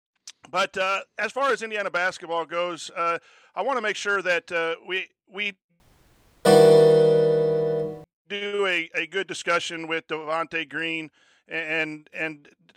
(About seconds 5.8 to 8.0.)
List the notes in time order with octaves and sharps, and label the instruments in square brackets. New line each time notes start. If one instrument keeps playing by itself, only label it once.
[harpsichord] D#3 E3 G3 D4 F#4 D5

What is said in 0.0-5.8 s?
But uh, as far as Indiana basketball goes, uh, I want to make sure that uh, we we